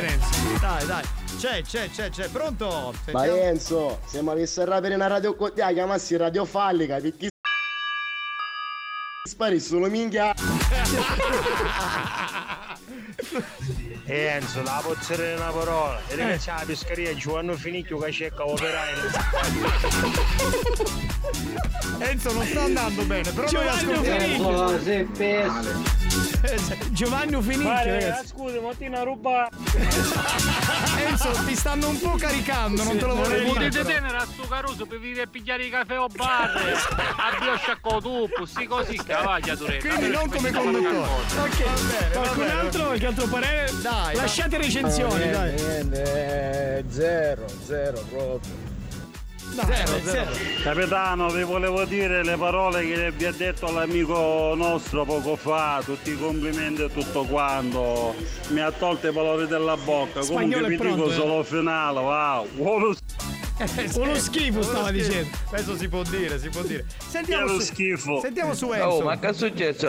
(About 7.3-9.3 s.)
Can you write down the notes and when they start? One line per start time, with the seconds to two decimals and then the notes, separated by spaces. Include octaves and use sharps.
7.45 D6 G#6 D7 F#7
8.39 D#6